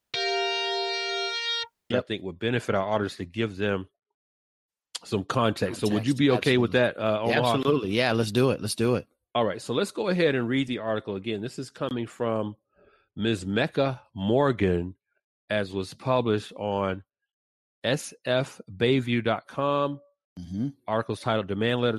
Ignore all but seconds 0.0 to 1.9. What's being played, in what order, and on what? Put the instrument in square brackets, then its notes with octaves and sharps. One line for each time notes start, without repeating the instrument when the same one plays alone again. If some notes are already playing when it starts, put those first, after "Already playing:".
[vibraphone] G4 F5 [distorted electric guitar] A#4